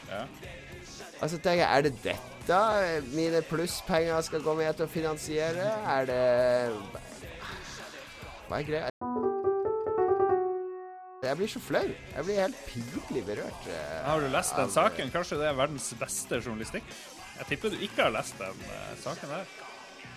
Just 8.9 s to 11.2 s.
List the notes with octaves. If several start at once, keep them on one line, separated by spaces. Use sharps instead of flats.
B3
A4
G4
G4
A4
A4
F#4
G4
G4
F#4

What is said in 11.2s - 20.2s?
Jeg blir så flau. Jeg blir helt pinlig berørt. eh, Har du lest den saken? Kanskje det er verdens beste journalistikk? Jeg tipper du ikke har lest den uh, saken der.